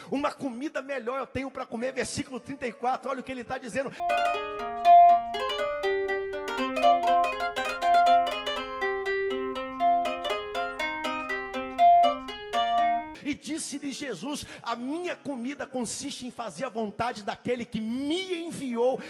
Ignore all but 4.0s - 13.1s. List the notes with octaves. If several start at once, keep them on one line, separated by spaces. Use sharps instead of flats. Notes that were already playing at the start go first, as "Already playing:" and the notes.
Already playing: F4
D4 D#5
F5
D#5
G#4
A#3
F4
A#3
G#4
C5
D5
D4 D#5
G4
G4
D4
A#4
C4 C5
D#5
F4 D5
A#4
C4 C5
D#5
G#4
F5
C4 G5
D#5
F5
F4 G5
F5
C4 F5
D5
G#4 D#5
D5
C4 C5
G4
G4
C4
C4
F4
C4 D#5
D5
G#4 D#5
C4 F5
D#4
C4 D#5
G4
C4
F4
C4 D5
G#4
A#3 D5
D#4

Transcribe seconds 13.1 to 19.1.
E disse-lhe Jesus: A minha comida consiste em fazer a vontade daquele que me enviou